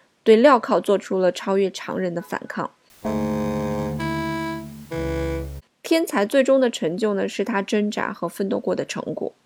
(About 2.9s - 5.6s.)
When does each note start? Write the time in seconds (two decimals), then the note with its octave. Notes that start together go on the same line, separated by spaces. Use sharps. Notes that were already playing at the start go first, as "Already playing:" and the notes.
3.05 D#2 G#2 D3 A3
4.00 E4
4.91 C#2 E3